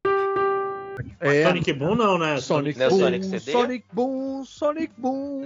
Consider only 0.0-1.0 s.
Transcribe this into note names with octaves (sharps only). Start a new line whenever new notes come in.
G4
G4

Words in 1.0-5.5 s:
É, Sonic Boom não, né? Sonic Não é Boom, Sonic CD? Sonic Boom, Sonic Boom.